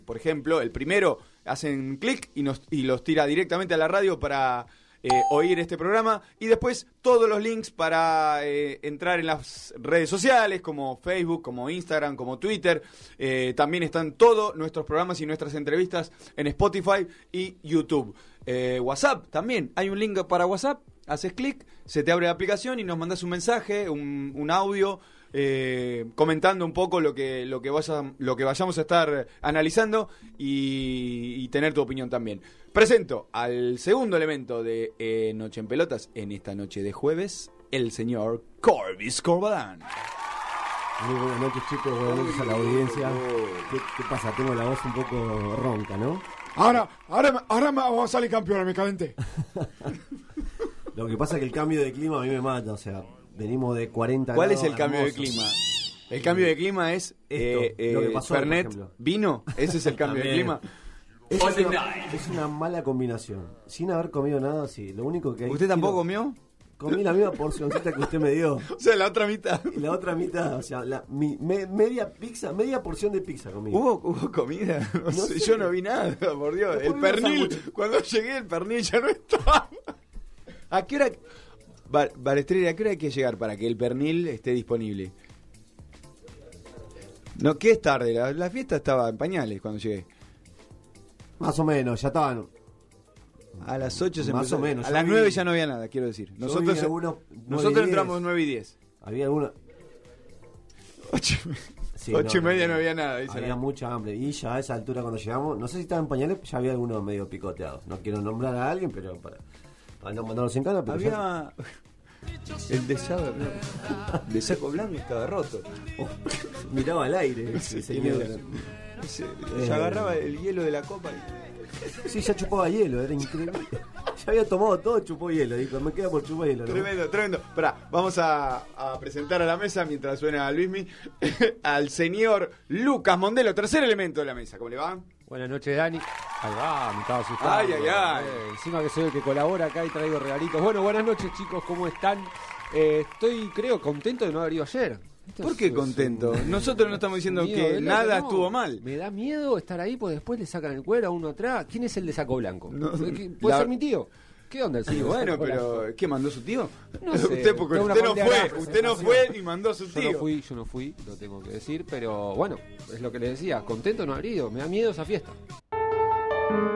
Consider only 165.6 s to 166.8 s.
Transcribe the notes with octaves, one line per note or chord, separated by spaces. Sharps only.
A4
A4
A4
D5
G#3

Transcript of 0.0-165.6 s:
Por ejemplo, el primero hacen clic y, y los tira directamente a la radio para eh, oír este programa. Y después todos los links para eh, entrar en las redes sociales como Facebook, como Instagram, como Twitter. Eh, también están todos nuestros programas y nuestras entrevistas en Spotify y YouTube. WhatsApp también. Hay un link para WhatsApp. Haces clic, se te abre la aplicación y nos mandas un mensaje, un, un audio, eh, comentando un poco lo que, lo, que vaya- lo que vayamos a estar analizando y, y tener tu opinión también. Presento al segundo elemento de eh, Noche en Pelotas en esta noche de jueves, el señor Corbis Corbalán. Muy buenas noches chicos, buenas noches a la audiencia. ¿Qué, qué pasa? Tengo la voz un poco ronca, ¿no? Ahora, ahora, me- ahora me- vamos a salir campeones, me calenté. Lo que pasa es que el cambio de clima a mí me mata, o sea, venimos de 40 ¿Cuál es el cambio de clima? El cambio de clima es eh, eh, lo que pasó, por Fernet, vino, ese es el cambio de clima. Es una, es una mala combinación. Sin haber comido nada, sí. Lo único que hay. ¿Usted tampoco quiero- comió? Comí la misma porcioncita que usted me dio. O sea, la otra mitad. Y la otra mitad, o sea, la, mi- me- media pizza, media porción de pizza comí. ¿Hubo, hubo comida? No sé, sé. Yo no vi nada, por Dios. El pernil, cuando llegué el pernil ya no estaba. ¿A qué hora? Bar- ¿a qué hora hay que llegar para que el pernil esté disponible? No, ¿qué es tarde? La, la fiesta estaba en pañales cuando llegué. Más o menos, ya estaban. A las 8 se Más empezó. o menos, A las vi- 9 ya no había nada, quiero decir. Nosotros, algunos nosotros entramos 9 y 10. Había alguna. 8, Sí, y media no, había nada. Había mucha hambre. Y ya a esa altura cuando llegamos, no sé si estaban en pañales, ya había algunos medio picoteados. No quiero nombrar a alguien, pero para, para no mandarlos en cana, pero ya- Había. El de saco, de saco blanco estaba roto. miraba al aire ese señor. Se, Eh. agarraba el hielo de la copa y... Sí, ya chupaba hielo, era increíble. ya había tomado todo, chupó hielo. Dijo, me queda por chupar hielo. ¿no? Tremendo, tremendo. Pará, vamos a, a presentar a la mesa mientras suena Luismi al señor Lucas Mondelo, tercer elemento de la mesa. ¿Cómo le va? Buenas noches, Dani. Ahí va, me estaba asustando. Ay, ay, ay. Eh, encima que soy el que colabora acá y traigo regalitos. Bueno, buenas noches, chicos, ¿cómo están? Eh, estoy, creo, contento de no haber ido ayer. ¿Por qué contento? Nosotros no estamos diciendo Miedo que nada no. estuvo mal. Me da miedo estar ahí, pues después le sacan el cuero a uno atrás. ¿Quién es el de saco blanco? ¿Puede la- ser mi tío? ¿Qué onda el Sí, bueno, pero ¿qué mandó su tío? No sé, usted porque usted no fue, usted no fue y mandó a su Yo tío. no fui, yo no fui, lo tengo que decir, pero bueno, es lo que le decía, contento no haber ido, me da miedo esa fiesta.